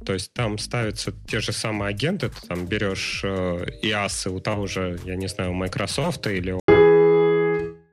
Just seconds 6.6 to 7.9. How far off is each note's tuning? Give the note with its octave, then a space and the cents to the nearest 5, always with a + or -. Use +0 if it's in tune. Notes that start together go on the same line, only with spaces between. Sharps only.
E3 +5 G#4 +0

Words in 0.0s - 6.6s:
То есть там ставятся те же самые агенты. Ты там берешь э, IaaS у того же, я не знаю, у Microsoft или у